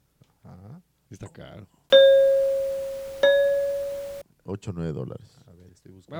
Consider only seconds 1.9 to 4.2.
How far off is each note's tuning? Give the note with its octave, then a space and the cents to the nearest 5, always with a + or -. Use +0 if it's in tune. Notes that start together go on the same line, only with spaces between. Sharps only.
C#5 -35
C#5 +20